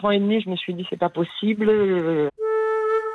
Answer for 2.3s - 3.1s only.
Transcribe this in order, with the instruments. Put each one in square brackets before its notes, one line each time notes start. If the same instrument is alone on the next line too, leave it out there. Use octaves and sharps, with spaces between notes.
[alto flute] A4